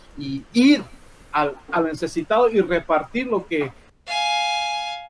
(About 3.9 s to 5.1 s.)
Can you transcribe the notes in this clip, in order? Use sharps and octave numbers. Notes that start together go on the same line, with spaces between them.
F5 G#5